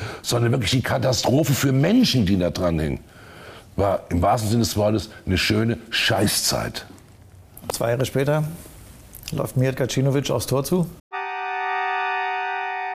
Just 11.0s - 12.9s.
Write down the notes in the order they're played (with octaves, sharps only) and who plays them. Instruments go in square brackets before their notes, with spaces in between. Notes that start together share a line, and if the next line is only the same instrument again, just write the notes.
[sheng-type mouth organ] G4 F#5 A5 A#5 D6 D#6